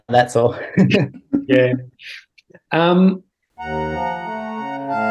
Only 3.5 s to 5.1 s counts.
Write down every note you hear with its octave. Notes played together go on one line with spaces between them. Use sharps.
D#2 F#5 A#5
F3
A3
C#3
A2 F5 A5